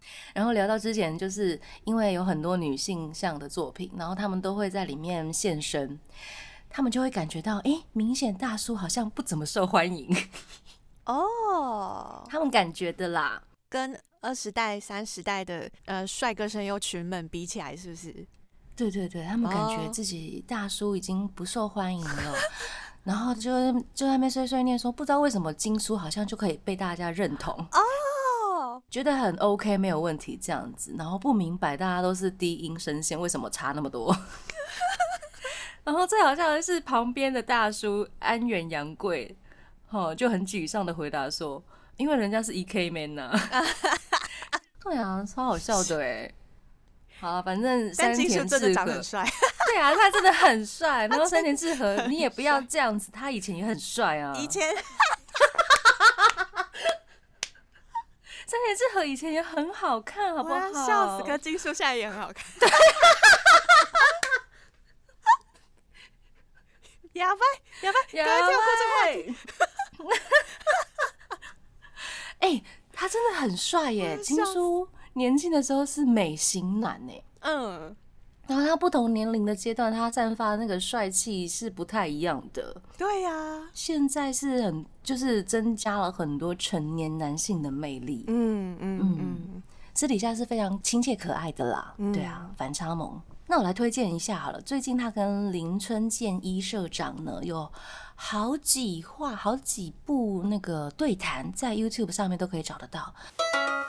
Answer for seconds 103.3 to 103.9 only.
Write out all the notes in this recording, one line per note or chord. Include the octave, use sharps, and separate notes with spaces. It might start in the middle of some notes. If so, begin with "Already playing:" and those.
E5
C#4
D#5